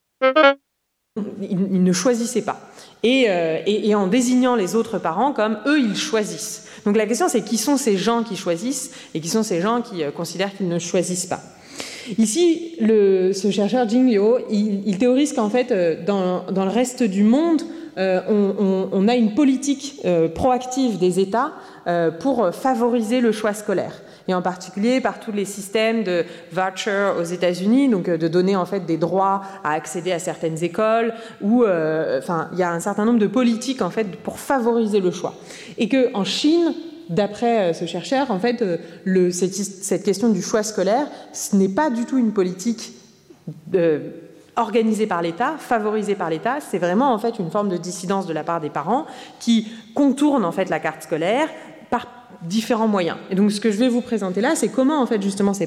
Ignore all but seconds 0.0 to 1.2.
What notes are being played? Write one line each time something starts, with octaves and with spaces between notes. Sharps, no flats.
C4
D#4
C#4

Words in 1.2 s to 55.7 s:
ils, ne choisissaient pas. Et, et, en désignant les autres parents comme eux, ils choisissent. Donc la question, c'est qui sont ces gens qui choisissent et qui sont ces gens qui considèrent qu'ils ne choisissent pas. Ici, ce chercheur Jing Liu, il, théorise qu'en fait, euh, dans, le reste du monde, euh, on, a une politique euh, proactive des États pour favoriser le choix scolaire et en particulier par tous les systèmes de voucher aux États-Unis, donc de donner en fait des droits à accéder à certaines écoles, ou enfin il y a un certain nombre de politiques en fait pour favoriser le choix, et que en Chine d'après euh, ce chercheur, en fait, euh, cette, question du choix scolaire, ce n'est pas du tout une politique euh, organisée par l'État, favorisée par l'État, c'est vraiment en fait une forme de dissidence de la part des parents qui contournent en fait la carte scolaire par différents moyens. Et donc ce que je vais vous présenter là, c'est comment en fait justement ces